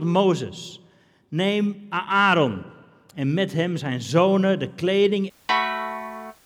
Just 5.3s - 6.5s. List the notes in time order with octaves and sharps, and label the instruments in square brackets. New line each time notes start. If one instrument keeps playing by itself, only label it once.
[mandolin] A3 F#4 B5